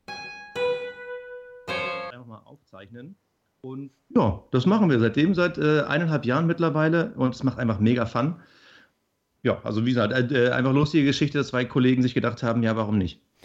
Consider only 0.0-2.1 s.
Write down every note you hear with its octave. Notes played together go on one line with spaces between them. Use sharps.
G#5
B4
F3 C5 C#5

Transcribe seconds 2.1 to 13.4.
einfach mal aufzeichnen? Und ja, das machen wir seitdem, seit äh, eineinhalb Jahren mittlerweile und es macht einfach mega Fun. Ja, also wie gesagt, äh, äh, einfach lustige Geschichte, dass zwei Kollegen sich gedacht haben, ja, warum nicht?